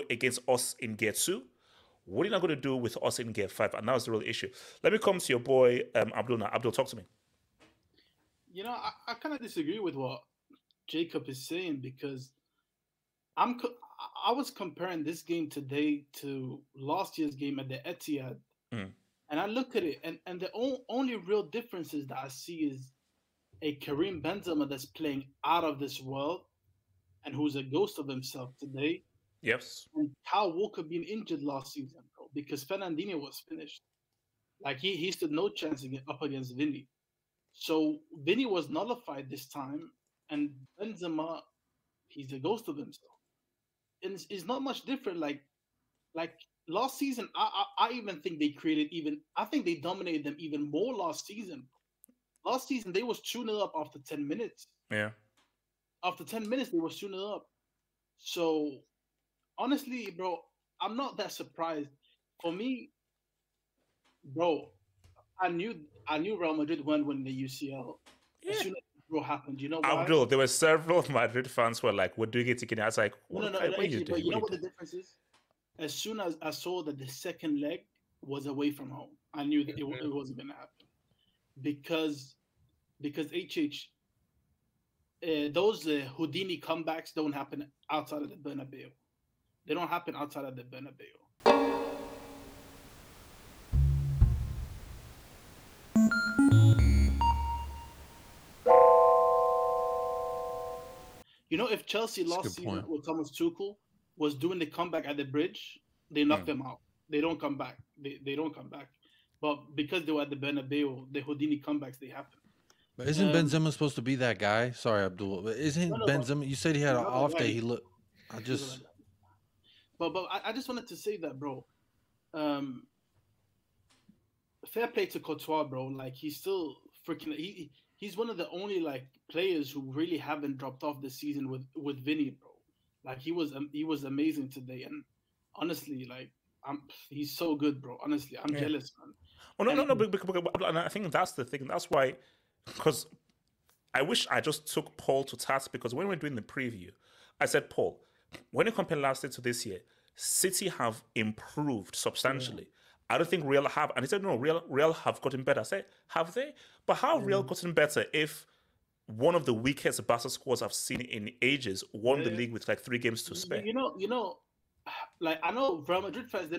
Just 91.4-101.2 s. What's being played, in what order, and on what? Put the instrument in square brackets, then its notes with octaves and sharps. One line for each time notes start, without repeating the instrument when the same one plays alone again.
[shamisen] C#4 D4 A#4
[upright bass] C#2
A#2
[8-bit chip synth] A3
F6
C#4
A2
C#2
A#5
[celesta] B4 C5 E5 F#5 A5 C6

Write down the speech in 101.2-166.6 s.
You know, if Chelsea That's a last season point. with Thomas Tuchel was doing the comeback at the bridge, they knocked them out. They don't come back. They, they don't come back. But because they were at the Bernabeu, the Houdini comebacks they happen. But isn't Um, Benzema supposed to be that guy? Sorry, Abdul. But isn't No, no, Benzema? You said he had an off day. He looked. I just. But but I, I just wanted to say that, bro. Um, fair play to Courtois, bro. Like he's still freaking. He he's one of the only like players who really haven't dropped off this season with with Vinny, bro. Like he was um, he was amazing today, and honestly, like I'm he's so good, bro. Honestly, I'm Yeah. jealous, man. Oh no, no, no! Because, and I think that's the thing. That's why, because I wish I just took Paul to task because when we were doing the preview, I said, Paul, when you compare last year to this year, City have improved substantially. I don't think Real have, and he said, no, Real, Real have gotten better. I said, have they? But how have Real mm. gotten better if one of the weakest Barca squads I've seen in ages won the league with like three games to spare? You know, you know, like I know Real Madrid fans, they're